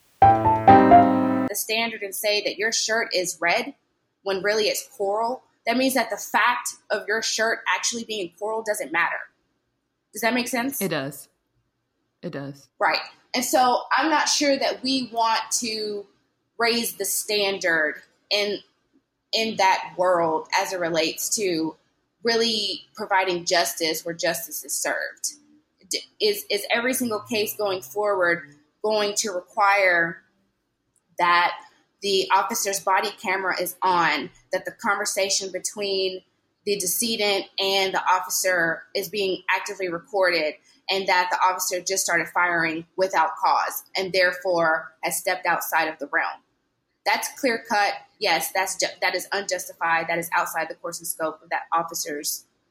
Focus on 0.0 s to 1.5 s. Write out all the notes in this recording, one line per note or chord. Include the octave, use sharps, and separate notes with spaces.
A2 G5
A5
G3 C4 D#4 G5
F5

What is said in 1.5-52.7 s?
the standard and say that your shirt is red when really it's coral, that means that the fact of your shirt actually being coral doesn't matter. Does that make sense? It does. It does. Right. And so I'm not sure that we want to raise the standard in in that world as it relates to really providing justice where justice is served. Is is every single case going forward going to require that the officer's body camera is on, that the conversation between the decedent and the officer is being actively recorded, and that the officer just started firing without cause and therefore has stepped outside of the realm. That's clear cut. Yes, that's ju- that is unjustified. That is outside the course and scope of that officer's